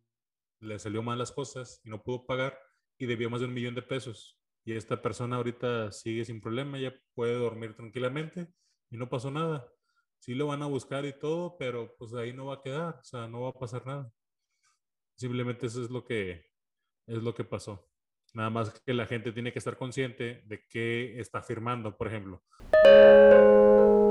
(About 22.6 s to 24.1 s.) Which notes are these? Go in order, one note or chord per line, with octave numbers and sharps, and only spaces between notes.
D#5
G#3 C#5
C5
A#4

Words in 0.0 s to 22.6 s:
le salió mal las cosas y no pudo pagar y debió más de un millón de pesos. Y esta persona ahorita sigue sin problema, ya puede dormir tranquilamente y no pasó nada. Sí lo van a buscar y todo, pero pues ahí no va a quedar, o sea, no va a pasar nada. Simplemente eso es lo que es lo que pasó. Nada más que la gente tiene que estar consciente de que está firmando, por ejemplo,